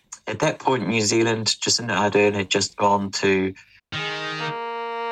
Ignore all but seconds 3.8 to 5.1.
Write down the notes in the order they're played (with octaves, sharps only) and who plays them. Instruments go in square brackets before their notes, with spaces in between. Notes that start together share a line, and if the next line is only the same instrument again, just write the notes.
[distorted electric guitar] D#3 [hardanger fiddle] G#3
[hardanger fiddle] A#3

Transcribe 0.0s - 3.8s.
at that point, New Zealand, Jacinda Ardern had just gone to